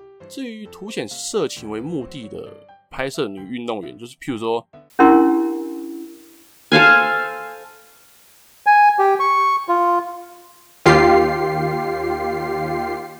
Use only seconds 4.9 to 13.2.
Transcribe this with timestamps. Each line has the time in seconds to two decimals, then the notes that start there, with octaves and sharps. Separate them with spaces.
4.99 C#4 D4 E4 G4 A#4 C6
6.72 A4 C5 F5 G#5
8.66 G#5
8.99 G4
9.20 C#6
9.69 F4
10.86 D#2 F4 G4 C7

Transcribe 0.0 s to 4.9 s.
至于凸显色情为目的的拍摄女运动员，就是譬如说。